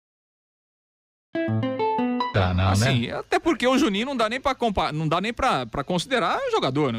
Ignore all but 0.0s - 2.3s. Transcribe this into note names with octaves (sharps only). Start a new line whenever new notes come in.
E4
A2
C4
A4
B3
B5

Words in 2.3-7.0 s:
Tá, não, assim, né? até porque o Juninho não dá nem para compa... não dá nem para considerar jogador, né?